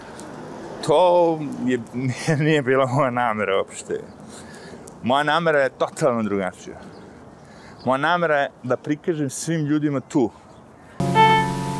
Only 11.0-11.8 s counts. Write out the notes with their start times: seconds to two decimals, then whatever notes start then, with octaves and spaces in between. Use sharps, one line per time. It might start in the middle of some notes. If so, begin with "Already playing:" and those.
Already playing: F#2 C#3 F3
11.15 A4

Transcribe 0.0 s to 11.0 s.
to je, nije, nije bila moja namera uopšte. Moja namera je totalno drugačija. Moja namera je da prikažem svim ljudima tu